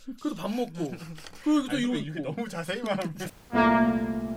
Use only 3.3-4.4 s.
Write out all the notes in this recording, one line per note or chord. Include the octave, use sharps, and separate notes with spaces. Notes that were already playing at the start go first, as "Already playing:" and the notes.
C2 A#2 A3 A#3 E4 A4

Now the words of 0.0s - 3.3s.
그래도 밥 먹고 그리고 또 아니, 이러고 있고. 너무 자세히 말하면